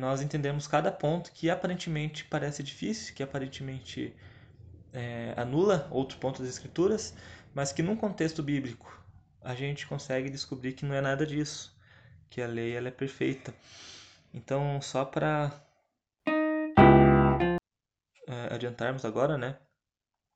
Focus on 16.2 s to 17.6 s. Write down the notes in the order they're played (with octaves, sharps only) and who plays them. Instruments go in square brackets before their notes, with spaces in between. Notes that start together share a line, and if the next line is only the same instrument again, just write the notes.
[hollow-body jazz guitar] D#4
[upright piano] C#2 [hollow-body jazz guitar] B3 E4 G4
[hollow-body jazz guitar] F3 F4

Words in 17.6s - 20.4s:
é, adiantarmos agora, né,